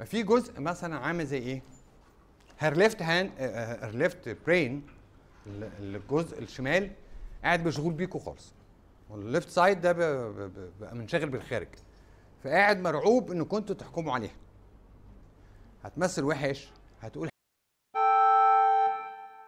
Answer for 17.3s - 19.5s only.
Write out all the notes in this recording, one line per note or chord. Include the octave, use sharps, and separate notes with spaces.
A4 G5